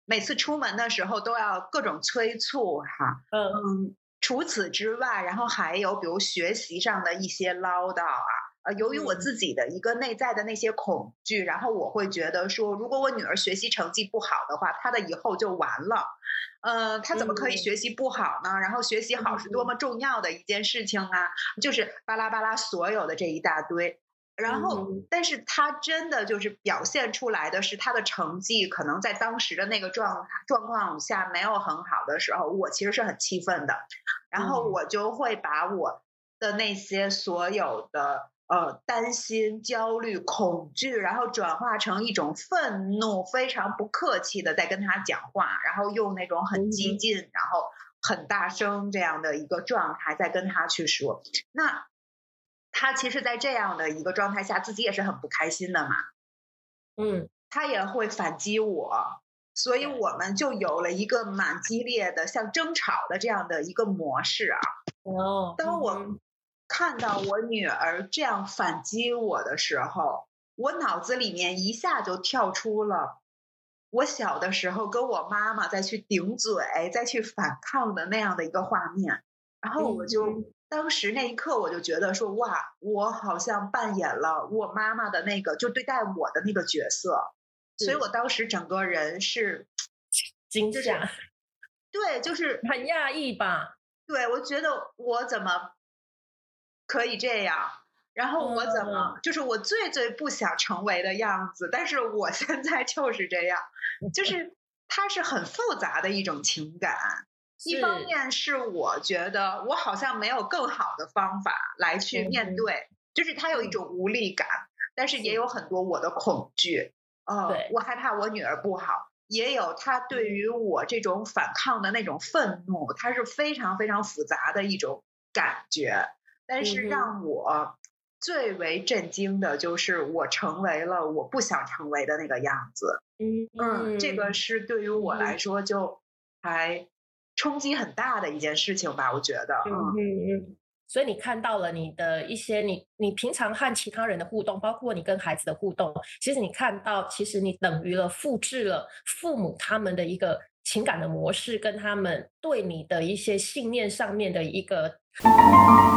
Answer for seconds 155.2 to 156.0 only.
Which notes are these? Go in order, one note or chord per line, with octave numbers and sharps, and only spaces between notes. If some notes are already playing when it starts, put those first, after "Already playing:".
A3 A5
A#5
G2
C6
A3 D6
A#5